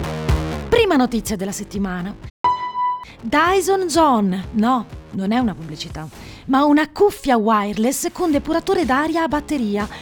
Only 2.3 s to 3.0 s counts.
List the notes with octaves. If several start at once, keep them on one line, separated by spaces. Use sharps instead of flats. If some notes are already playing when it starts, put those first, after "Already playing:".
B5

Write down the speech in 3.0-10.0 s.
Dyson Zone. No, non è una pubblicità, ma una cuffia wireless con depuratore d'aria a batteria.